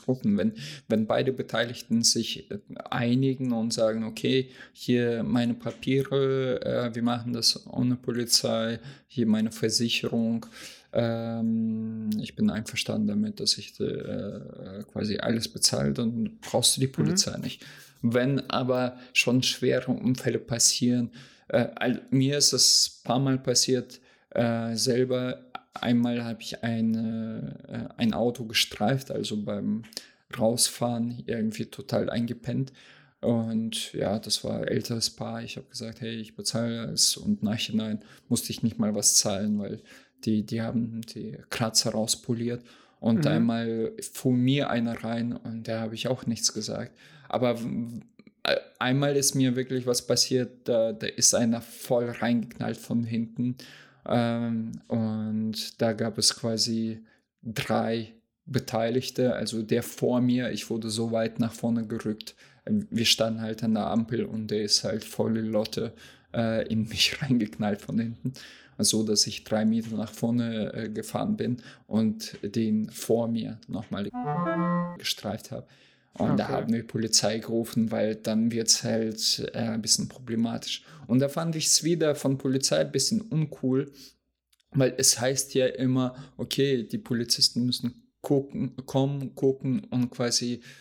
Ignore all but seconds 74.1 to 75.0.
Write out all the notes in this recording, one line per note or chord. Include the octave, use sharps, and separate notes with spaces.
B3
D3
F3
E4
F3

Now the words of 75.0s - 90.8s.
gestreift habe. Und da Okay. haben wir Polizei gerufen, weil dann wird's halt äh, ein bisschen problematisch. Und da fand ich es wieder von Polizei ein bisschen uncool, weil es heißt ja immer, okay, die Polizisten müssen gucken, kommen, gucken und quasi